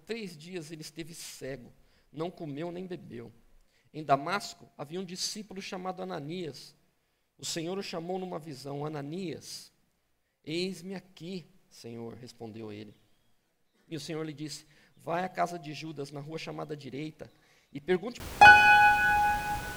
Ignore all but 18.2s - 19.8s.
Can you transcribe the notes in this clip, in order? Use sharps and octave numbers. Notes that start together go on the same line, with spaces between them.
G#5 F#6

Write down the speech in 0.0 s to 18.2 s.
três dias ele esteve cego, não comeu nem bebeu. Em Damasco havia um discípulo chamado Ananias. O Senhor o chamou numa visão: Ananias, eis-me aqui, Senhor, respondeu ele. E o Senhor lhe disse: Vai à casa de Judas, na rua chamada direita, e pergunte